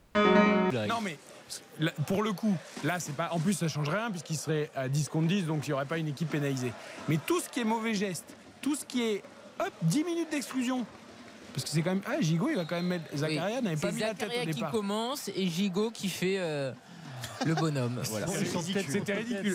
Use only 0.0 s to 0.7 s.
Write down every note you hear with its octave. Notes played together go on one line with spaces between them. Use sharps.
G#3
F#3
G#3
F#3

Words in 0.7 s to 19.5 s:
Là. Non, mais pour le coup, là, c'est pas. En plus, ça change rien puisqu'il serait à 10 contre 10, donc il n'y aurait pas une équipe pénalisée. Mais tout ce qui est mauvais geste, tout ce qui est. Hop, 10 minutes d'exclusion. Parce que c'est quand même. Ah, Gigot, il va quand même mettre. Zakaria Oui. n'avait pas mis la tête au qui départ. commence et Gigot qui fait euh, le bonhomme. voilà. C'était ridicule.